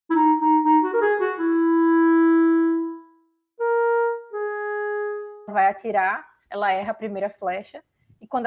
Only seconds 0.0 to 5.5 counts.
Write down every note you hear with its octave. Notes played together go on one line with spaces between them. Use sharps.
E4
D#4
D#4
D#4
F#4
A#4
G#4
F#4
E4
A#4
G#4